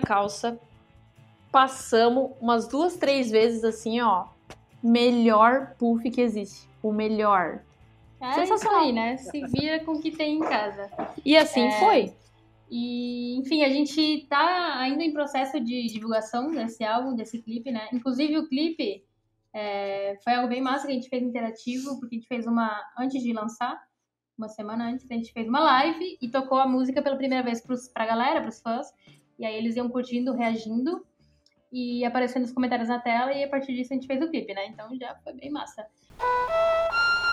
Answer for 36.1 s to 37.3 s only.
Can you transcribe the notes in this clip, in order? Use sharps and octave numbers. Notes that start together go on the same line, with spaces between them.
B4
E5
F6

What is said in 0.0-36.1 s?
calça, passamos umas duas, três vezes assim, ó. Melhor puff que existe. O melhor. É Sensacional. isso aí, né? Se vira com o que tem em casa. E assim É. foi. E, enfim, a gente tá ainda em processo de divulgação desse álbum, desse clipe, né? Inclusive o clipe é, foi algo bem massa que a gente fez interativo, porque a gente fez uma, antes de lançar, uma semana antes, a gente fez uma live e tocou a música pela primeira vez pros, pra galera, pros fãs. E aí eles iam curtindo, reagindo e aparecendo os comentários na tela e a partir disso a gente fez o clipe, né? Então já foi bem massa.